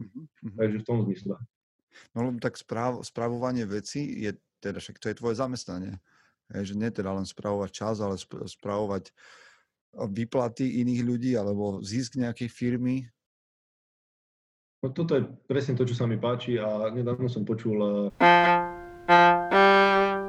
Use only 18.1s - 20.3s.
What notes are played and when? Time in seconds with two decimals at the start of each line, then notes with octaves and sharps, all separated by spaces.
18.21 F3
19.09 F3
19.52 G3